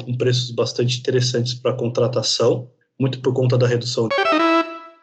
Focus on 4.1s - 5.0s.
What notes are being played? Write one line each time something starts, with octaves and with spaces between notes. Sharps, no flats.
C#5
G4
E5
D#4
E4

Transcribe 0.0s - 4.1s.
com preços bastante interessantes para contratação, muito por conta da redução